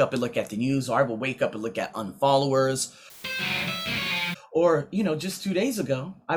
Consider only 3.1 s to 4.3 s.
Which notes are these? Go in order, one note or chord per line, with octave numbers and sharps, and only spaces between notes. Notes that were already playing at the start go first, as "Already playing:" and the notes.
C5
C#2 F#3
E5
C2 A#3
F3 C#5
F3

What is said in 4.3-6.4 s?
or, you know, just two days ago, I